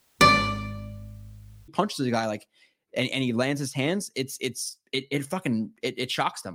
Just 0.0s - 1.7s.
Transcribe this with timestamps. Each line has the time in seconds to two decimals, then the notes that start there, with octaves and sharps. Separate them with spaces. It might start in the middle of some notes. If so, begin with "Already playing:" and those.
0.21 G#1 D5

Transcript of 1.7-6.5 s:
punches a guy like and, and he lands his hands. It's it's it it fucking it, it shocks them.